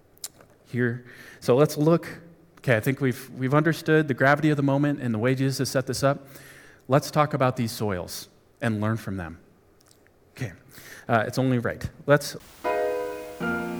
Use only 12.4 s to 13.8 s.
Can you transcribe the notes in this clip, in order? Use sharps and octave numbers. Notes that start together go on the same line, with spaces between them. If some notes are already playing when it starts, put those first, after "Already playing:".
D#4 G#4 B4 D#5 F5
F2 A#3 F6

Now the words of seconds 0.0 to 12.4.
Here, so let's look. Okay, I think we've, we've understood the gravity of the moment and the way Jesus has set this up. Let's talk about these soils and learn from them. Okay, Uh, it's only right. Let's